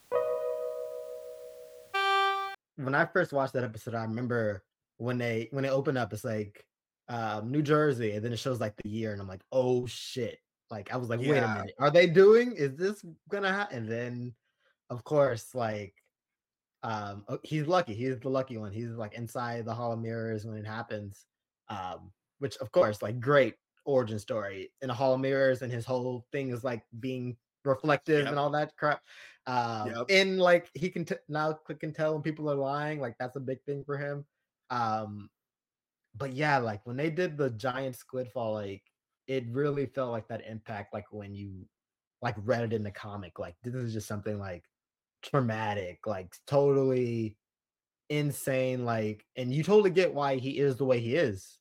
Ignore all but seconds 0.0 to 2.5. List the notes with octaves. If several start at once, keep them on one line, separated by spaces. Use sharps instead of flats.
B4 C#5 D#5
G4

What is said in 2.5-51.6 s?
when I first watched that episode, I remember when they when it opened up, it's like um New Jersey, and then it shows like the year, and I'm like, oh shit. Like I was like, wait a minute, are they doing? Is this gonna happen? And then of course, like um oh, he's lucky, he's the lucky one. He's like inside the hall of mirrors when it happens. Um, which of course, like great origin story in a hall of mirrors, and his whole thing is like being reflective Yep. and all that crap. Um, Yep. and like he can t- now click and tell when people are lying. Like that's a big thing for him. Um, but yeah, like when they did the giant squid fall, like it really felt like that impact. Like when you like read it in the comic, like this is just something like traumatic, like totally insane. Like, and you totally get why he is the way he is.